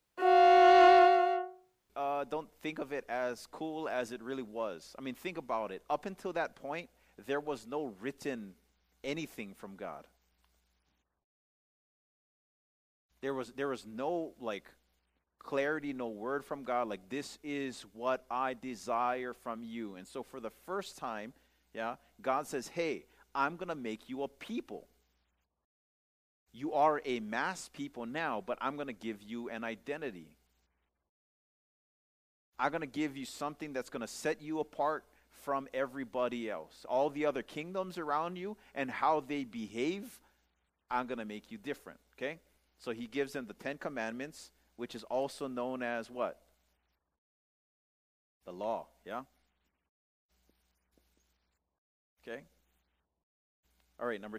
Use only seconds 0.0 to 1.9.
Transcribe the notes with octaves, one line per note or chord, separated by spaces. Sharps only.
F#4 F5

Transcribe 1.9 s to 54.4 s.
uh, don't think of it as cool as it really was. I mean, think about it. Up until that point, there was no written anything from God. There was there was no like clarity, no word from God like this is what I desire from you. And so for the first time, yeah, God says, "Hey, I'm to make you a people. You are a mass people now, but I'm to give you an identity. I'm to give you something that's to set you apart from everybody else. All the other kingdoms around you and how they behave, I'm going to make you different. Okay? So he gives them the Ten Commandments, which is also known as what? The law. Yeah? Okay? All right, number